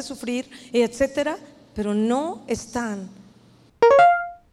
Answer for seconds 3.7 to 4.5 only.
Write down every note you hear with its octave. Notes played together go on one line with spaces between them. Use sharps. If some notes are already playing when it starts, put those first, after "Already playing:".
A#4
C#5
F5